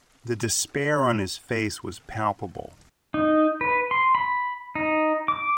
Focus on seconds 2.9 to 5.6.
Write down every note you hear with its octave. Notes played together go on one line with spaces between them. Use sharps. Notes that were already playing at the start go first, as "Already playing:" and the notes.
D#4
B4
C6
B5
D#4
D6